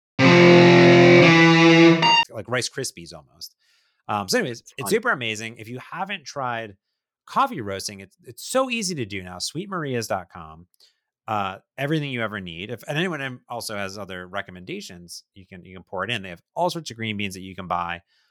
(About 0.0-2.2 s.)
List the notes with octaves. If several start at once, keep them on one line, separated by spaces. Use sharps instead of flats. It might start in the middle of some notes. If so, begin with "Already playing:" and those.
C3 F3
E3
A#5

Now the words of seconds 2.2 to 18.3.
tick, like Rice Krispies almost. Um, so, anyways, It's it's super amazing. If you haven't tried coffee roasting, it's it's so easy to do now. Sweetmarias.com. Uh, everything you ever need. If and anyone also has other recommendations, you can you can pour it in. They have all sorts of green beans that you can buy.